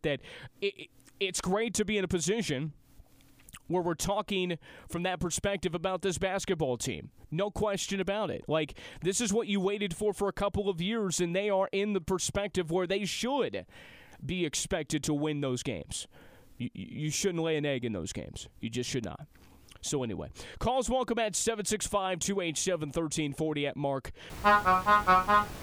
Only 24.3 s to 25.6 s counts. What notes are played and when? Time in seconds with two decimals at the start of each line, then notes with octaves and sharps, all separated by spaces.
24.45 G#3
24.66 F#3
24.87 G#3
25.08 F#3
25.29 G#3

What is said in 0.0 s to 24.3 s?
That it, it's great to be in a position where we're talking from that perspective about this basketball team. No question about it. Like, this is what you waited for for a couple of years, and they are in the perspective where they should be expected to win those games. You, you shouldn't lay an egg in those games. You just should not. So anyway, calls welcome at 765-287-1340 at Mark